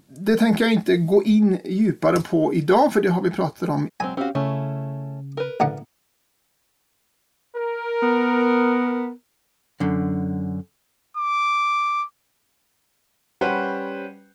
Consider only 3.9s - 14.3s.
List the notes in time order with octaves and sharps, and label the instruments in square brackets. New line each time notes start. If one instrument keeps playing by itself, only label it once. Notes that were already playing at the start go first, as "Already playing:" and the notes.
[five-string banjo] F#3 G#3 C4 [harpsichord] G#5
[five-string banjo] C4 F#4 [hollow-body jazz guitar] C#4 G4 F5
[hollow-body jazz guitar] C#3 [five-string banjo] A3 C#4 E4
[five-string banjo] A#4 B4
[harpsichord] A1 D3 F#5
[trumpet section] A#4
[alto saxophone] B3
[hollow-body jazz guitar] F#2 D3
[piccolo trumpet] D6
[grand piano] G3 C#4 B4 C5 F#5 G5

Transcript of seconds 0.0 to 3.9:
det tänker jag inte gå in djupare på idag för det har vi pratat om